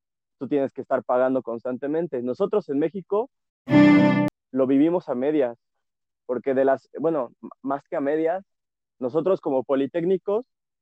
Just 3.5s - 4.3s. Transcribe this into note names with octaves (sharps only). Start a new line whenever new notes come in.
C3 E3 G3 D4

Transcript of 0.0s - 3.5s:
Tú tienes que estar pagando constantemente. Nosotros en México